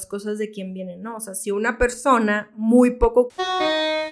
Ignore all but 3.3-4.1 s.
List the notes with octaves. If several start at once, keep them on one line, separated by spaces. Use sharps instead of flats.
F#4
D#4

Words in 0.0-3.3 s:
cosas de quien vienen, ¿no? O sea, si una persona muy poco